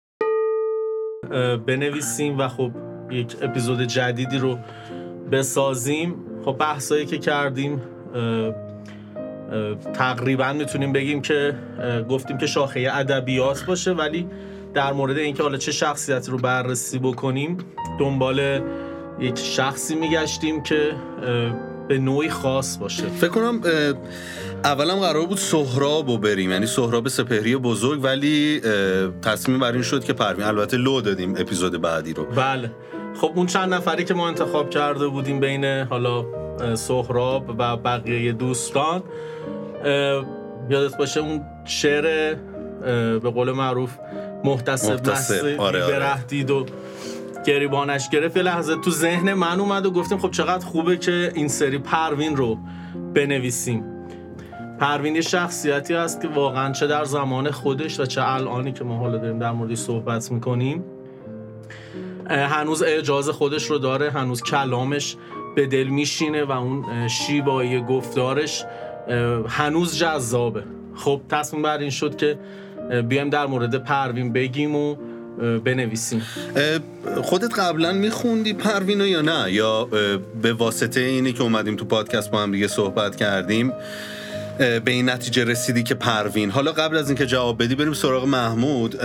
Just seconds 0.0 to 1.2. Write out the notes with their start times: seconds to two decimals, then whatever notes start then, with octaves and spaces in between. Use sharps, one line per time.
0.21 A4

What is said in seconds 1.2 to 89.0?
بنویسیم و خب یک اپیزود جدیدی رو بسازیم. خب بحثایی که کردیم تقریبا می‌تونیم بگیم که گفتیم که شاخه ادبیات باشه ولی در مورد اینکه حالا چه شخصیتی رو بررسی بکنیم دنبال یک شخصی میگشتیم که به نوعی خاص باشه. فکر کنم اولم قرار بود سهراب رو بریم یعنی سهراب سپهری بزرگ ولی تصمیم بر این شد که پروین البته لو دادیم اپیزود بعدی رو. بله. خب اون چند نفری که ما انتخاب کرده بودیم بین حالا سهراب و بقیه دوستان یادت باشه اون شعر به قول معروف محتسب, محتسب. آره آره. دید و گریبانش گرفت یه لحظه تو ذهن من اومد و گفتیم خب چقدر خوبه که این سری پروین رو بنویسیم پروین یه شخصیتی هست که واقعا چه در زمان خودش و چه الانی که ما حالا داریم در موردش صحبت می‌کنیم هنوز اجازه خودش رو داره هنوز کلامش به دل میشینه و اون شیبایی گفتارش هنوز جذابه. خب تصمیم بر این شد که بیایم در مورد پروین بگیم و بنویسیم. خودت قبلا میخوندی پروین یا نه؟ یا به واسطه اینی که اومدیم تو پادکست با هم دیگه صحبت کردیم به این نتیجه رسیدی که پروین. حالا قبل از اینکه جواب بدی بریم سراغ محمود.